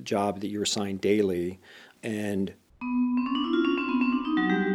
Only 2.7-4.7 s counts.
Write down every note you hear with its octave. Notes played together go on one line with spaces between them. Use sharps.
B3
C4
C#4
D4
E4
F4
C#4
C4
B3
C4
D4
D#4
F#3 F#4
G3 G4